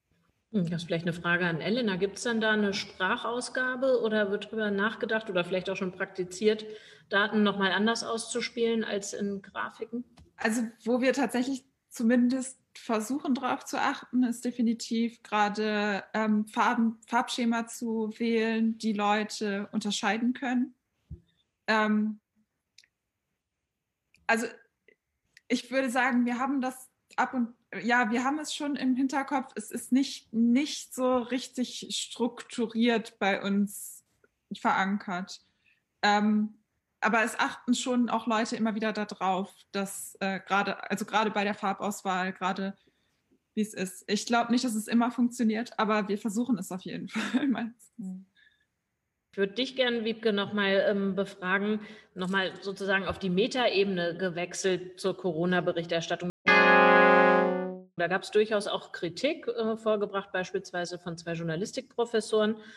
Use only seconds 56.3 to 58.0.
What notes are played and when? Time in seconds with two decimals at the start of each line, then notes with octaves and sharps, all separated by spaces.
56.48 F#3 G#3 C4 D4 G#4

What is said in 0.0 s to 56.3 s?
Hm, das ist vielleicht eine Frage an Elena. Gibt es dann da eine Sprachausgabe oder wird darüber nachgedacht oder vielleicht auch schon praktiziert, Daten nochmal anders auszuspielen als in Grafiken? Also wo wir tatsächlich zumindest versuchen darauf zu achten, ist definitiv gerade ähm, Farben, Farbschema zu wählen, die Leute unterscheiden können. Ähm, also ich würde sagen, wir haben das ab und ja, wir haben es schon im Hinterkopf. Es ist nicht, nicht so richtig strukturiert bei uns verankert. Ähm, aber es achten schon auch Leute immer wieder darauf, dass äh, gerade, also gerade bei der Farbauswahl, gerade wie es ist. Ich glaube nicht, dass es immer funktioniert, aber wir versuchen es auf jeden Fall meistens. Ich würde dich gerne, Wiebke, nochmal ähm, befragen, nochmal sozusagen auf die Metaebene gewechselt zur Corona-Berichterstattung.